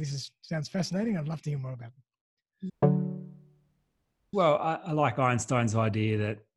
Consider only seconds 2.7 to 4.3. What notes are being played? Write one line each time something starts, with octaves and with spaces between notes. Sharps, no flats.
D3 F#3